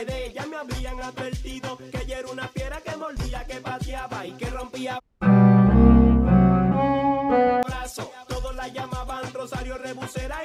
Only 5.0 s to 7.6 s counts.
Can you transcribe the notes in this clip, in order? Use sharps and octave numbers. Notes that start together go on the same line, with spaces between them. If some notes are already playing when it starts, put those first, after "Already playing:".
B2 G3
C2 A#3
C3 F#3
C#4
B3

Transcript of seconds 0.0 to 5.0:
dé. Ya me habían advertido que ella era una fiera que mordía, que pateaba y que rompía